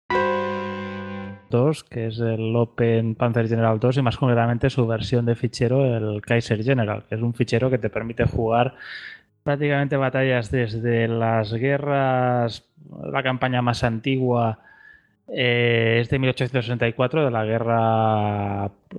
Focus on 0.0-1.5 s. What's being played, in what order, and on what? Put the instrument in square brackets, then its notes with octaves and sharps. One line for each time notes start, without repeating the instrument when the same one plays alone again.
[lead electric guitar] G2 [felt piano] F#4 C5 [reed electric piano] B5